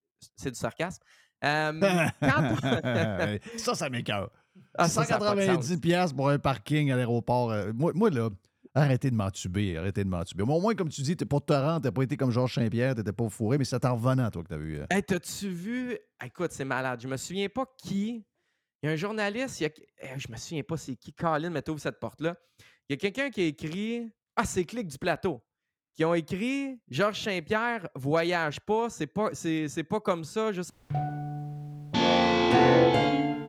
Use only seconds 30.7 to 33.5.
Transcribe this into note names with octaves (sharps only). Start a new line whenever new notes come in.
D3 F#5
F2 A#3 C#4 A5
E2 C3 B3 A4 F#5
D3 F5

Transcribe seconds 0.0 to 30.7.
c'est du sarcasme. Euh, quand- ça, ça m'écoeure. Ah, ça, ça a pas de 190 sens. piastres pour un parking à l'aéroport. euh, moi, moi, là, arrêtez de m'entuber. Arrêtez de m'entuber. Au moins, comme tu dis, t'es pour te rendre, t'as pas été comme Georges Saint-Pierre, t'étais pas fourré, mais c'est en revenant, toi, que t'as vu. euh. Hey, t'as-tu vu? Écoute, c'est malade. Je me souviens pas qui. Il y a un journaliste, il y a... eh, je me souviens pas c'est qui. Colin, mais ouvre cette porte-là. Il y a quelqu'un qui a écrit. Ah, c'est Clic du plateau. Qui ont écrit Georges Saint-Pierre voyage pas, c'est pas, c'est, c'est pas comme ça juste